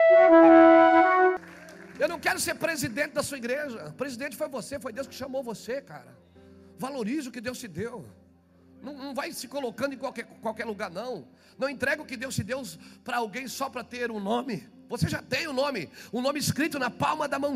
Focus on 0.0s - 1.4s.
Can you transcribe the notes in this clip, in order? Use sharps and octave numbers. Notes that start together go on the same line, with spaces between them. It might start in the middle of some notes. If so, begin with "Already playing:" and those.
Already playing: E5
F#4
E4
G#5
F#5
E4
F#4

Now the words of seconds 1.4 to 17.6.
Eu não quero ser presidente da sua igreja. O presidente foi você, foi Deus que chamou você, cara. Valorize o que Deus te deu. Não, não vai se colocando em qualquer, qualquer lugar, não. Não entrega o que Deus te deu para alguém só para ter um nome. Você já tem o um nome, um nome escrito na palma da mão